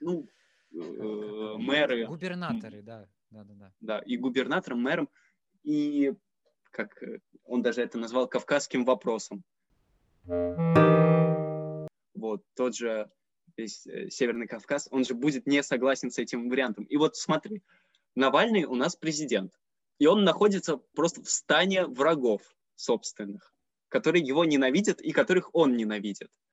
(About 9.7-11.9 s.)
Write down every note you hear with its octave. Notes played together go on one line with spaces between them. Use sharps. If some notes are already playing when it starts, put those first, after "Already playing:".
F2
E3
D#3 G4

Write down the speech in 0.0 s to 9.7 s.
Ну, э, мэры. Губернаторы, да. Да, да, да. Да, и губернатором, мэром. И как э, он даже это назвал кавказским вопросом.